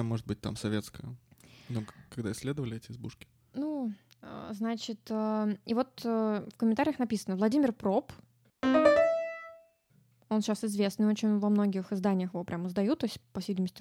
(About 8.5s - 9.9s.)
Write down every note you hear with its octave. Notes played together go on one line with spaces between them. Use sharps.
C4
D#4
D5
E5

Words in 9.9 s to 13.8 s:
Он сейчас известный, очень во многих изданиях его прям издают, то есть, по всей видимости,